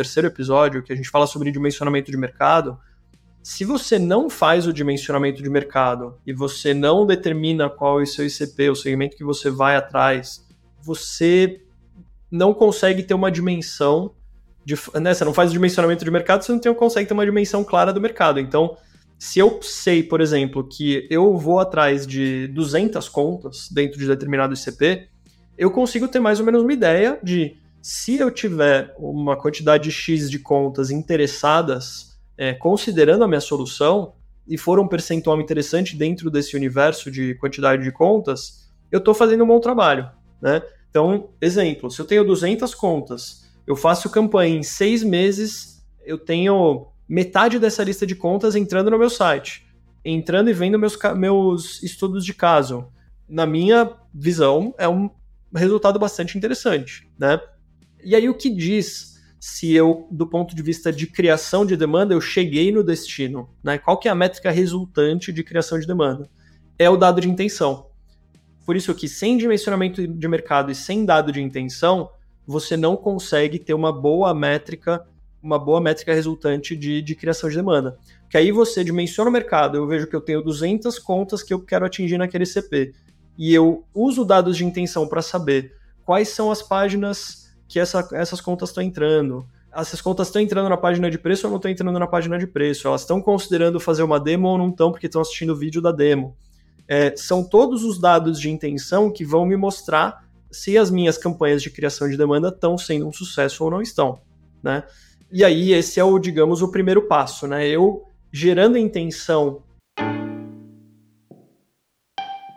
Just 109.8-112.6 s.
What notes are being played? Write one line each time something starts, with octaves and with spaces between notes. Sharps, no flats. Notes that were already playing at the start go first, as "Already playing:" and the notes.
A2 D4 G#4
G5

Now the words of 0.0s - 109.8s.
terceiro episódio, que a gente fala sobre dimensionamento de mercado, se você não faz o dimensionamento de mercado e você não determina qual é o seu ICP, o segmento que você vai atrás, você não consegue ter uma dimensão de, né, você não faz o dimensionamento de mercado, você não tem, consegue ter uma dimensão clara do mercado. Então, se eu sei, por exemplo, que eu vou atrás de 200 contas dentro de determinado ICP, eu consigo ter mais ou menos uma ideia de se eu tiver uma quantidade X de contas interessadas é, considerando a minha solução e for um percentual interessante dentro desse universo de quantidade de contas, eu estou fazendo um bom trabalho, né? Então, exemplo, se eu tenho 200 contas, eu faço campanha em seis meses, eu tenho metade dessa lista de contas entrando no meu site, entrando e vendo meus, meus estudos de caso. Na minha visão, é um resultado bastante interessante, né? E aí o que diz se eu, do ponto de vista de criação de demanda, eu cheguei no destino. Né? Qual que é a métrica resultante de criação de demanda? É o dado de intenção. Por isso que sem dimensionamento de mercado e sem dado de intenção, você não consegue ter uma boa métrica, uma boa métrica resultante de, de criação de demanda. Que aí você dimensiona o mercado, eu vejo que eu tenho 200 contas que eu quero atingir naquele CP. E eu uso dados de intenção para saber quais são as páginas que essa, essas contas estão entrando. Essas contas estão entrando na página de preço ou não estão entrando na página de preço? Elas estão considerando fazer uma demo ou não estão porque estão assistindo o vídeo da demo? É, são todos os dados de intenção que vão me mostrar se as minhas campanhas de criação de demanda estão sendo um sucesso ou não estão, né? E aí esse é o, digamos, o primeiro passo, né? Eu gerando intenção